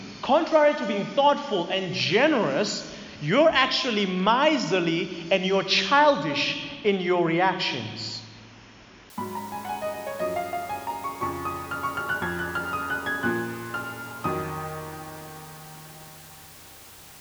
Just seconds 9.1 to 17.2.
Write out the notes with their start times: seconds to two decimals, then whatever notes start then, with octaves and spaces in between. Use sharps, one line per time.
9.18 G#2 F#3 B5
9.35 A#5
9.52 G#5
9.65 F#5
9.69 G#5
9.82 D#5
9.94 D#5
10.07 C#5
10.19 F#2 F3 D#5
10.36 F5
10.53 F5
10.69 G#5
10.87 A#5
11.04 C#6
11.21 F2 C#3 F3 C#6
11.45 D#6
11.71 F6
11.83 C#6
11.97 F6
12.09 F#6
12.22 F2 F3 G#6
12.39 F#6
12.55 F6
12.73 D#6
12.90 F#6
13.06 G#6
13.23 A#2 F3 F#6
13.74 F6
14.24 F2 D#3 F#3 D#6